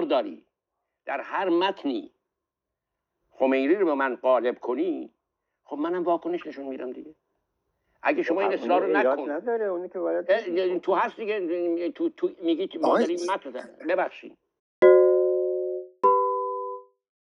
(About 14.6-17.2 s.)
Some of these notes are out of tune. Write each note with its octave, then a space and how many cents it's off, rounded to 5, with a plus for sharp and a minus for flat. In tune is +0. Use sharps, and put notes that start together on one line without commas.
F#4 -10 C5 +0 D#5 -45
G4 +0 B4 +0 B5 +30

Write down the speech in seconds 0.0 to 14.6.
داری در هر متنی خمینی رو به من قالب کنی خب منم واکنش نشون میدم دیگه. اگه شما این اصرار رو نکن. نداره اونی که باید تو هست دیگه تو, تو میگی ما داریم متن ببخشید.